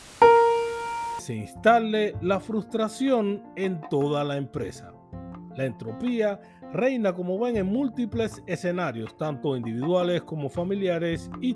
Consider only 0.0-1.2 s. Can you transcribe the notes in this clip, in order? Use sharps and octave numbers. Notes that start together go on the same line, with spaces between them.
A#4